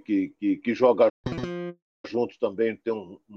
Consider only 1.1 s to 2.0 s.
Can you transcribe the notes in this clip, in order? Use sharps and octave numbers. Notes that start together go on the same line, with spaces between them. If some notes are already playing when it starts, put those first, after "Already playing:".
B2
E3
B2
F3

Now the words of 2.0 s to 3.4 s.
junto também tem um,